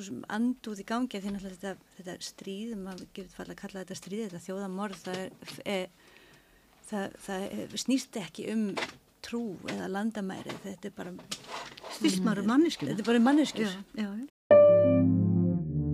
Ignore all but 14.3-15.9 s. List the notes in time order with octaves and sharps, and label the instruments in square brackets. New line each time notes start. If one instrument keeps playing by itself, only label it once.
[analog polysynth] G#2 [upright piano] D5
[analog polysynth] F3
C4
F3
G#2
F3
D#2
D3